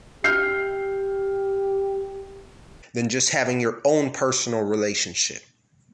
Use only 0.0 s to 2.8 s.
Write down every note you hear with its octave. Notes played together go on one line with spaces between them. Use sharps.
G4 F6 G6 C7